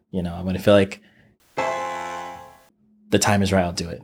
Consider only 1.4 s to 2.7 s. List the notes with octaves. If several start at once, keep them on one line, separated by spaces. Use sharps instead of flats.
F2 C5 E5 G#5 A5 C6 C#6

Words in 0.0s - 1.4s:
You know, when I feel like